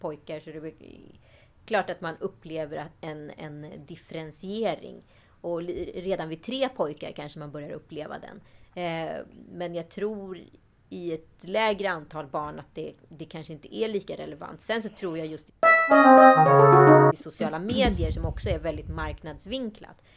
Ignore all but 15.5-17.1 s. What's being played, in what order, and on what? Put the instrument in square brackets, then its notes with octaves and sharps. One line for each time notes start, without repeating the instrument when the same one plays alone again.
[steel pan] E5
[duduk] C#4 [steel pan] D#5
[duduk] C4
[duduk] C4 [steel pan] D#5
[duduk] D#3
[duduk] C#3 [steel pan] C#5
[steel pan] A4
F#4
D#4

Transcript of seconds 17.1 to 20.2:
i sociala medier som också är väldigt marknadsvinklat